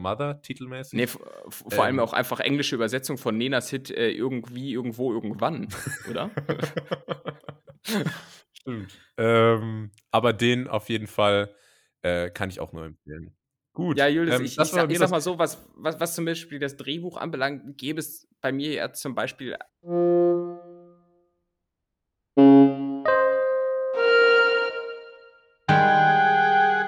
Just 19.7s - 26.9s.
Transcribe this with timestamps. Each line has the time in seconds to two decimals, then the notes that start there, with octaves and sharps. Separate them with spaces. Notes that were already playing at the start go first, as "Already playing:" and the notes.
19.86 F3
22.37 C#3
23.06 C5 D#5
23.96 A#4 F6
25.69 D#3 G3 G#3 G#4 F#5 G5